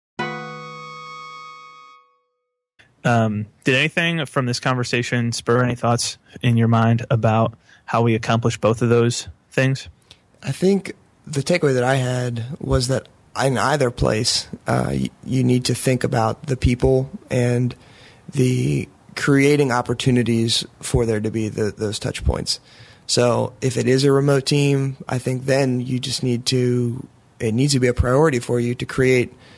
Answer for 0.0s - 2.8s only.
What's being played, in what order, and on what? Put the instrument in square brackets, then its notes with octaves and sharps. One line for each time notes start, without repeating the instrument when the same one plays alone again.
[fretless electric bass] D#3 A3 [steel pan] F4 F#5 [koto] B4 [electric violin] C#6 D#6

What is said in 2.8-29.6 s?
Um, did anything from this conversation spur any thoughts in your mind about how we accomplish both of those things? I think the takeaway that i had was that in either place, uh, you, you need to think about the people and the creating opportunities for there to be the, those touch points. So if it is a remote team, I think then you just need to, it needs to be a priority for you to create